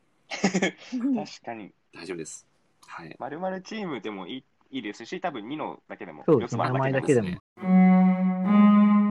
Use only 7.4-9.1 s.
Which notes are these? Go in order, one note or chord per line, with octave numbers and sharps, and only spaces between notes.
F#3
G#3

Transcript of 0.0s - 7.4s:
確かに。大丈夫です。はい。まるまるチームでもいいいいですし、多分2のだけでも、そうですね。名前だけでも。